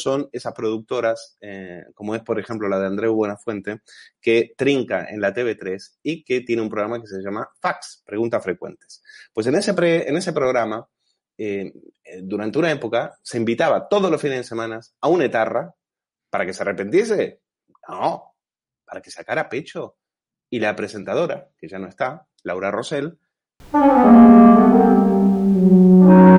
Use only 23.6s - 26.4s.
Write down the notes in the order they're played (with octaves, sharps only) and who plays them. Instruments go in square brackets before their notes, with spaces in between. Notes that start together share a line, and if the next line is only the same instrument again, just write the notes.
[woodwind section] D4
C#4
C4
B3
[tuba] G3 [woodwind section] G#3 A#3
[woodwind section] A3 B3
A#3 C4
[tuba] F#3
[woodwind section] D4
C#4 D#4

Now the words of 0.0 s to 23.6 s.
son esas productoras, eh, como es por ejemplo la de Andreu Buenafuente, que trinca en la TV3 y que tiene un programa que se llama Fax, Preguntas Frecuentes. Pues en ese, pre, en ese programa, eh, durante una época, se invitaba todos los fines de semana a una etarra para que se arrepentiese. No, para que sacara pecho. Y la presentadora, que ya no está, Laura Rosell,